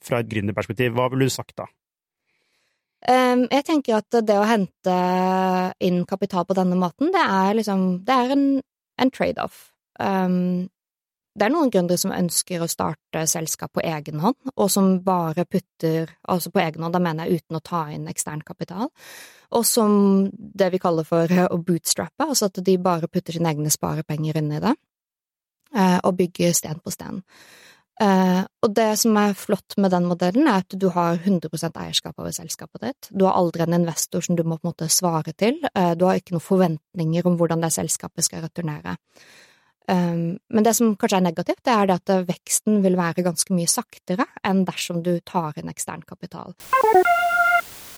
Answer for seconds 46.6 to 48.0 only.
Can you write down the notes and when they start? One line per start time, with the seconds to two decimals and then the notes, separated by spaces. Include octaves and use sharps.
46.73 C5
46.84 A4
46.94 F#4
47.05 F5